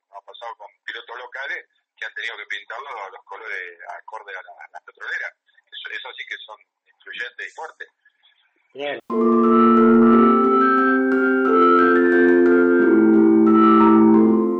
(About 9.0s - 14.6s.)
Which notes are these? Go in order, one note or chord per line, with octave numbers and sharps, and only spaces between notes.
A#3 F4 A4 C6
D6
D6
A#3 F4 A4 E6
A#3 F4 A4 F6
E6
D6
C4 G4 E6
C4 G4 E6
G6
C4 G4 G6
C4 G4 F6
C4 F4 A4 E6
F6
C4 F4 A4 G6
A6
C4 F4 A4 G6
G6
C4 F4 A4 F6
A3 E4 G4
A3 E4 G4
A3 E4 G4 E6
D6
A3 E4 G4 A#5
C4 F4 A4 C6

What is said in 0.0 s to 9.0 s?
ha pasado con pilotos locales que han tenido que pintarlo a los colores acorde a, la, a las petroleras. Eso, eso sí que son influyentes y fuertes. Claro.